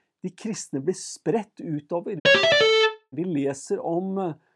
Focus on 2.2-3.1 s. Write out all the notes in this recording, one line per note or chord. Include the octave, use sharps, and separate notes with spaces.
C#5
G4
E5
D5
A4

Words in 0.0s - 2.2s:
de kristne blir spredt utover.